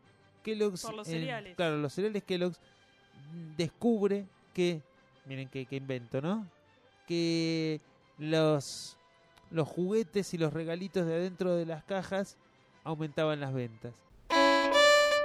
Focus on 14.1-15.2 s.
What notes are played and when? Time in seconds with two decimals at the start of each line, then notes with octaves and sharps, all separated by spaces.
14.31 C#4 E4
14.73 D5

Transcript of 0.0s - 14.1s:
Kellogg's Por los en- cereales. claro, los cereales Kellogg's descubre que, miren qué, invento, ¿no? Que los, los juguetes y los regalitos de adentro de las cajas aumentaban las ventas.